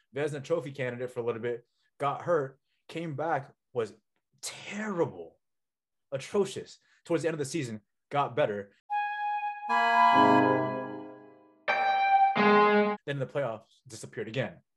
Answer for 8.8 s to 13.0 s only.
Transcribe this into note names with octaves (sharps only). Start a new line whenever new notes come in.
G#5
A#3 G#5 B5
G#2 C3
G5
G#3